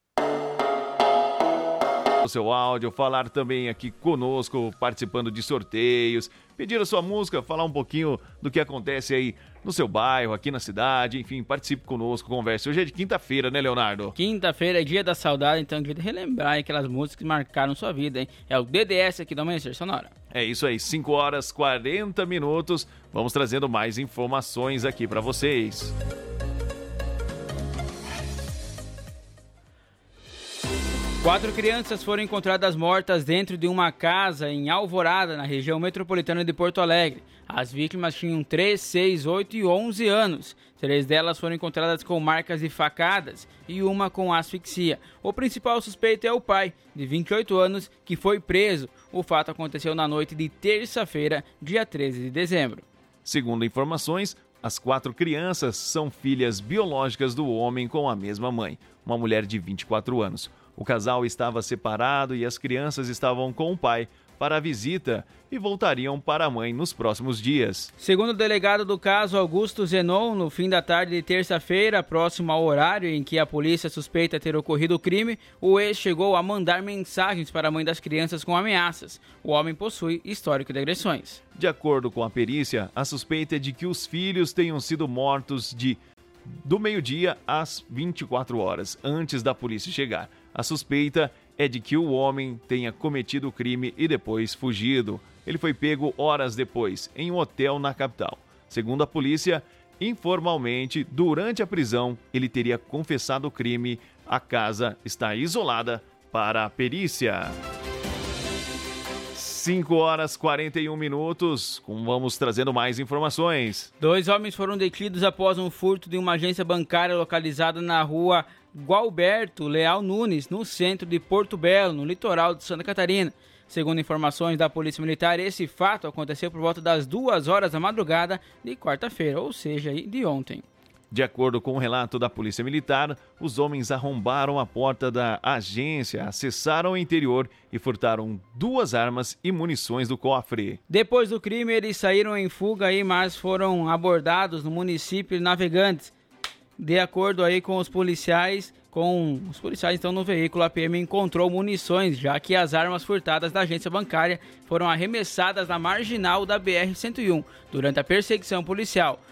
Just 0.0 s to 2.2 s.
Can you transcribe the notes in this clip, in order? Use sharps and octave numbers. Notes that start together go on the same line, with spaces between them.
D3
C#3
C#3
E3
C#3
C#3